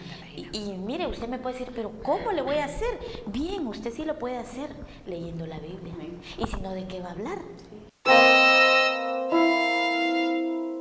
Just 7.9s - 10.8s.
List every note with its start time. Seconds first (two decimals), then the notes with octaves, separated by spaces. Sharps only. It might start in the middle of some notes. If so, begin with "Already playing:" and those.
8.06 A#3 C4 B4 D#5 E6
9.32 E4 F5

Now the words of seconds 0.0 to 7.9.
Y, mire, usted me puede decir, pero ¿cómo le voy a hacer? Bien, usted sí lo puede hacer leyendo la Biblia. Y si no, ¿de qué va a hablar?